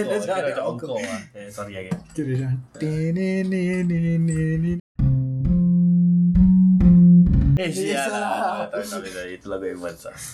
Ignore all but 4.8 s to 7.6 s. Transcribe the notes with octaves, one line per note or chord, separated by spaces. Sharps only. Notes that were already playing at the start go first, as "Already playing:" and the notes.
C3
F3
F#3
F3
C#3
C3
C#3